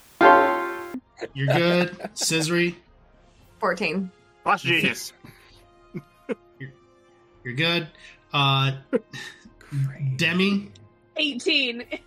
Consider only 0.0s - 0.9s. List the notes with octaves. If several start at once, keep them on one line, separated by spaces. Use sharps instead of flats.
F4 G4 A4 C#5 C6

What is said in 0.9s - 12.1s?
you're good. Scissory, Fourteen. Plus genius. you're good. Uh, Demi, 18.